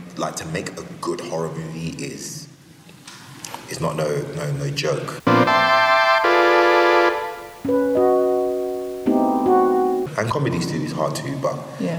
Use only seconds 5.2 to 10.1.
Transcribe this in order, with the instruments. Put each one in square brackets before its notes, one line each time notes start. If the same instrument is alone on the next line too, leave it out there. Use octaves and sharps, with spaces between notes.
[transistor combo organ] A#2 F3 B3 C4 D4
E5 G5 A5 C6 D6
F4 G#4 A4 B4 D5
[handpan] C#4 B4
F#4 D#5
A3 B3 C4 D#4 E4 G4
F#4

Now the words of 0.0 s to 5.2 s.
like to make a good horror movie is it's not no no no joke.